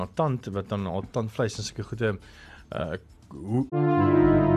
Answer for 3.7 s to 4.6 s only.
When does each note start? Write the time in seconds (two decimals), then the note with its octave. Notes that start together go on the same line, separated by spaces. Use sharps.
3.72 D3 F4
3.86 F4
3.96 G2 E4
4.12 D#4
4.21 G#1 E4
4.38 D#4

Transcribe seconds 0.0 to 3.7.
haar tand wat dan al tandvleis en sulke goede uh hoe